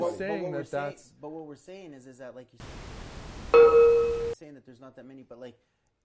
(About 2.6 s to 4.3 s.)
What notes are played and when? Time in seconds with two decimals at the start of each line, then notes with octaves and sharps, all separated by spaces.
3.54 A#4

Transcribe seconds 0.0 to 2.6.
what- saying what we're that that's- But what we're saying is, is that like you're